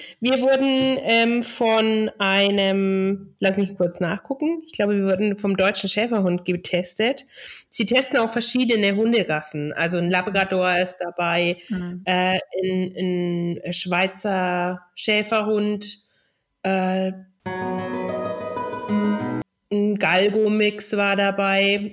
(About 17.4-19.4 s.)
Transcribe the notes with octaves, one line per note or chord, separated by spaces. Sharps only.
F#3
B3
F#3
B4
D#5
D#5
B4
B4
B4
G#3
D#4
B2